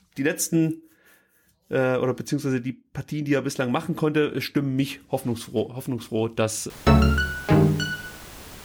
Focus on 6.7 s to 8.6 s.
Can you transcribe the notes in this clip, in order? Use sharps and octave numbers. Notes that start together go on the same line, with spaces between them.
D2 C#3 F#3 A3 E6
F6
F#6
G2 D#3 G#3
F#6